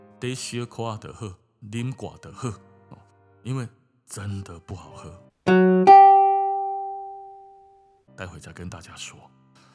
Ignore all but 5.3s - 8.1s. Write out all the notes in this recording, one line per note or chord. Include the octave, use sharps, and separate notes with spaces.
F#3
G4